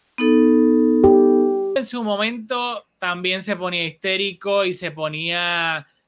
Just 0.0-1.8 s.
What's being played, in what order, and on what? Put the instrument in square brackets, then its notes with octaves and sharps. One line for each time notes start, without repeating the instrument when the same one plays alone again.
[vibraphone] B3 D#4 A4
[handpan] G4